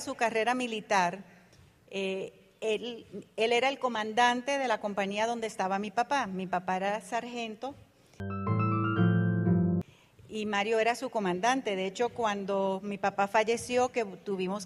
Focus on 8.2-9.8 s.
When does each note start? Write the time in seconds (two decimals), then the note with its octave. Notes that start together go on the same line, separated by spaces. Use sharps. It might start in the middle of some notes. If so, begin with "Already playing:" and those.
Already playing: G2 G6
8.30 E6
8.46 A2 E3 C6
8.59 E6
8.71 D6
8.84 F6
8.96 A2 F3 G6
9.45 G2 F3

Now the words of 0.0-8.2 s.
su carrera militar, eh, él, él era el comandante de la compañía donde estaba mi papá. Mi papá era sargento